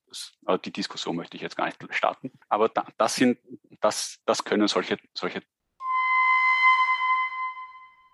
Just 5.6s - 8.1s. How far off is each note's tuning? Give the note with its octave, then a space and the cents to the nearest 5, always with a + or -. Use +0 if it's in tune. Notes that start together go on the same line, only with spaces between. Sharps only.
C6 -30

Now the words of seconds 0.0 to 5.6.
Das, äh, die Diskussion möchte ich jetzt gar nicht starten. Aber da, das sind, das, das können solche, solche